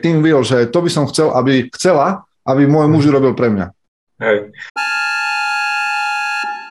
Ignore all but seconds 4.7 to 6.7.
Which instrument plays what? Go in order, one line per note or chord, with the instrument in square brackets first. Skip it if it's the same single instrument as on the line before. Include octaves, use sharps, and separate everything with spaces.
[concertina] G#5 A5 F6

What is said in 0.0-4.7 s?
Team Will, že to by som chcel, aby chcela, aby môj muž robil pre mňa. Hej.